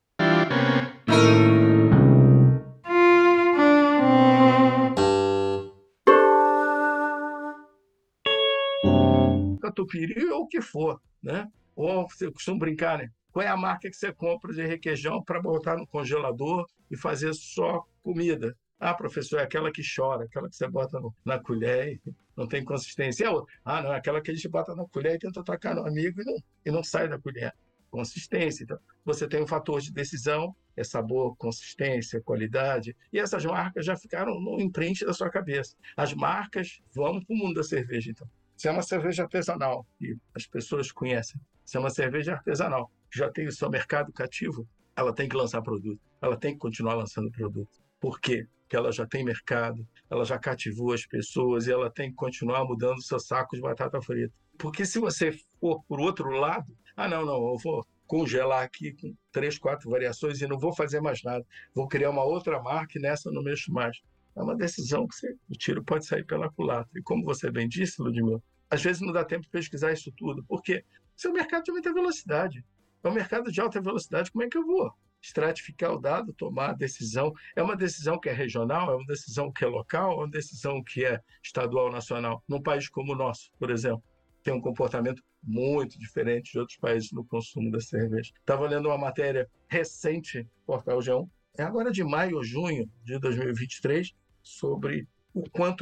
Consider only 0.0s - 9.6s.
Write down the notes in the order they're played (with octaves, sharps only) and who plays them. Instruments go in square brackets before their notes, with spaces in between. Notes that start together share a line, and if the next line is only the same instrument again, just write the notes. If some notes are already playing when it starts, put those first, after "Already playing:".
[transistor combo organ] E3 G3 D4 F4
C3 A#3 B3 C#4
[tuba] A2 [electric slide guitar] D#3 A#3 C#4 [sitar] A3 D#4 A#4
[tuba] C#2 [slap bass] C3 G3 G#3
[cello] F4
D4
B2 C4
[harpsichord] G2
[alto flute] D4 [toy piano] G4 C#6 [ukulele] A4 C5
[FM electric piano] A4 [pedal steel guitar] C#5
[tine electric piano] F#2 G#3 D4 [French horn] C3 [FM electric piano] G3 A#3 F#4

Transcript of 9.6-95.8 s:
catupiry ou o que for, né? Ou você costuma brincar, né? Qual é a marca que você compra de requeijão para botar no congelador e fazer só comida? Ah, professor, é aquela que chora, aquela que você bota no- na colher e não tem consistência. A outra? Ah, não, é aquela que a gente bota na colher e tenta atacar no amigo e não, e não sai da colher. Consistência. Então, você tem um fator de decisão, é sabor, consistência, qualidade, e essas marcas já ficaram no imprint da sua cabeça. As marcas vão para o mundo da cerveja, então. Se é uma cerveja artesanal, e as pessoas conhecem, se é uma cerveja artesanal, já tem o seu mercado cativo, ela tem que lançar produto, ela tem que continuar lançando produto. Por quê? Porque ela já tem mercado, ela já cativou as pessoas e ela tem que continuar mudando o seu saco de batata frita. Porque se você for por outro lado, ah, não, não, eu vou congelar aqui com três, quatro variações e não vou fazer mais nada. Vou criar uma outra marca e nessa eu não mexo mais. É uma decisão que você, o tiro pode sair pela culatra. E como você bem disse, Ludmila, às vezes não dá tempo de pesquisar isso tudo, porque seu mercado de muita velocidade. É um mercado de alta velocidade, como é que eu vou estratificar o dado, tomar a decisão? É uma decisão que é regional, é uma decisão que é local, é uma decisão que é estadual, nacional. Num país como o nosso, por exemplo, tem um comportamento muito diferente de outros países no consumo da cerveja. Estava lendo uma matéria recente, portal G1, é agora de maio ou junho de 2023, sobre o quanto